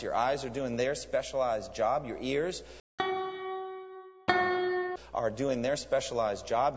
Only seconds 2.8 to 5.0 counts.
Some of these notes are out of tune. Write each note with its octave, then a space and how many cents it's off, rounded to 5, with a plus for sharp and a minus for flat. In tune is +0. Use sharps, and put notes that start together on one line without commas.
F#4 +35
F#4 -30